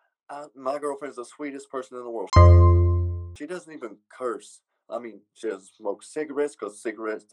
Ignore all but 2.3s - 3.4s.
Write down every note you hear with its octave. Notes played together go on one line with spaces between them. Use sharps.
F2 C6